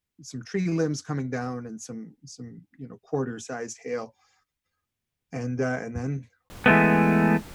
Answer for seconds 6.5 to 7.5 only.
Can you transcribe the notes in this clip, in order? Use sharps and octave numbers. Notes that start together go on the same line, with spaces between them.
E3 G#3 A3 B3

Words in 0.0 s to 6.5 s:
some tree limbs coming down and some some you know quarter sized hail. And uh, and then,